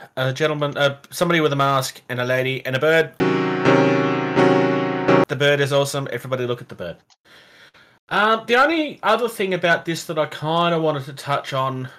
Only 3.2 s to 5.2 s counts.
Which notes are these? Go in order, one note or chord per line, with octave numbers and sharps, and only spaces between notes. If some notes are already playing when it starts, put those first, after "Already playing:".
Already playing: C3 D#3 F#3 C#4 F#4
C3 D#3 F#3 C#4 F#4
C3 D#3 F#3 C#4 F#4
C3 D#3 F#3 C#4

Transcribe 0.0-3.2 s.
a gentleman, uh, somebody with a mask, and a lady, and a bird.